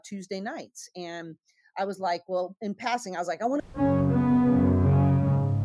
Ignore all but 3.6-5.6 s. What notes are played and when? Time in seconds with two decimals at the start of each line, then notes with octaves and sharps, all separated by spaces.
3.75 F#2 C#3 C#4
4.11 B3
4.45 F#2 C#3
4.80 C#3
5.15 G#2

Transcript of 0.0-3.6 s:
tuesday nights and i was like well in passing i was like i want